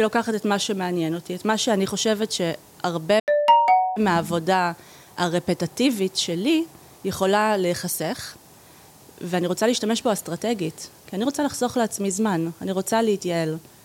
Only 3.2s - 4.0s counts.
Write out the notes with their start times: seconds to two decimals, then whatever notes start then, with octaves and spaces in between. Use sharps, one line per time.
3.28 D5
3.48 A#5
3.68 F#5